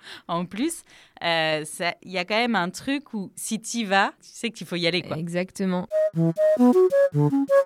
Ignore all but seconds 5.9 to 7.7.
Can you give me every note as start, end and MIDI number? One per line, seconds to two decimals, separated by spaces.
5.91 6.07 75
6.15 6.30 52
6.37 6.57 75
6.58 6.71 59
6.74 6.86 66
6.91 7.06 73
7.13 7.30 50
7.31 7.43 61
7.49 7.59 73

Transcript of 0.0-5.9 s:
En plus, euh, il y a quand même un truc où si tu y vas, tu sais qu'il faut y aller. Quoi. Exactement.